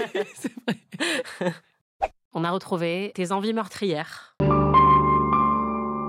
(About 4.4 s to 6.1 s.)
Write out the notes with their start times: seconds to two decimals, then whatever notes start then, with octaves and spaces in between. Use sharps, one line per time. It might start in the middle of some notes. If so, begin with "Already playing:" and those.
Already playing: D2 D3 G3
4.51 D6
4.74 C6
5.33 D6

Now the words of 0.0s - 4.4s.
C'est vrai. On a retrouvé tes envies meurtrières.